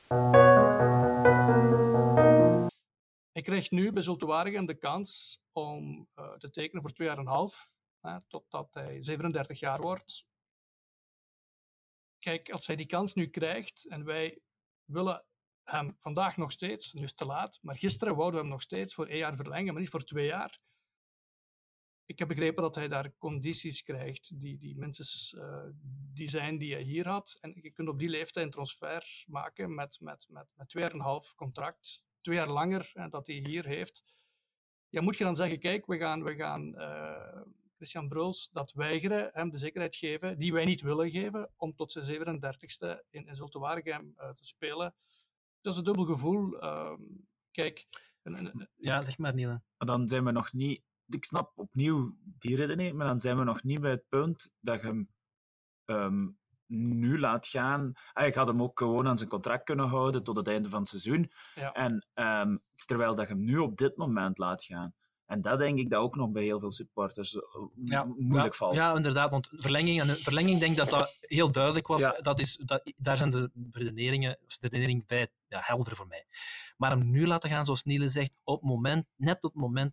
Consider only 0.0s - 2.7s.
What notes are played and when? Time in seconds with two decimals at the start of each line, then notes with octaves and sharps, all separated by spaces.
0.11 B2
0.33 B3 C#5
0.57 G#3
0.79 B2
1.03 B2
1.25 B2 B4
1.48 A#3
1.72 A#3
1.94 B2
2.17 A#3 D#4
2.39 F3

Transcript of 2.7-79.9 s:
Hij krijgt nu bij Zulte Waregem de kans om eh, te tekenen voor twee jaar en een half, hè, totdat hij 37 jaar wordt. Kijk, als hij die kans nu krijgt en wij willen hem vandaag nog steeds, nu is het te laat, maar gisteren wouden we hem nog steeds voor één jaar verlengen, maar niet voor twee jaar. Ik heb begrepen dat hij daar condities krijgt die, die minstens eh, die zijn die hij hier had. En je kunt op die leeftijd een transfer maken met, met, met, met twee jaar en een half contract. Twee jaar langer hè, dat hij hier heeft. Ja, moet je dan zeggen, kijk, we gaan, we gaan eh, Christian Bruls dat weigeren, hem de zekerheid geven die wij niet willen geven, om tot zijn 37ste in, in Zulte Waregem eh, te spelen. Dat is een dubbel gevoel. Ehm, kijk, Ja, zeg maar, Niele. Maar dan zijn we nog niet... Ik snap opnieuw die redenering, maar dan zijn we nog niet bij het punt dat je hem ehm, nu laat gaan. Ah, je gaat hem ook gewoon aan zijn contract kunnen houden tot het einde van het seizoen. Ja. En, ehm, terwijl dat je hem nu op dit moment laat gaan. En dat denk ik dat ook nog bij heel veel supporters eh, Ja, moeilijk ja, valt. Ja, inderdaad. Want verlenging, en verlenging ik denk dat dat heel duidelijk was. Ja. Dat is, dat, daar zijn de redeneringen, de redenering bij ja, helder voor mij. Maar hem nu laten gaan, zoals Niele zegt, op het moment, net op het moment